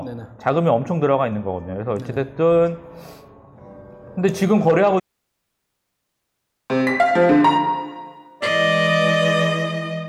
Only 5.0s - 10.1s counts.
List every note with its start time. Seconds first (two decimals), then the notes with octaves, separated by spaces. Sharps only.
6.70 C3
6.87 B6
7.00 F5
7.15 F3
7.29 D3
7.44 A#5
8.42 E3 G#3 D5 D#5